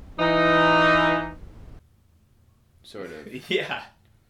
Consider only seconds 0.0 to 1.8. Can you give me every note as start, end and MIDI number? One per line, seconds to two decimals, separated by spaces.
0.19 1.29 52
0.19 1.29 63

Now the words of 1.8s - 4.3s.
Sort of. yeah,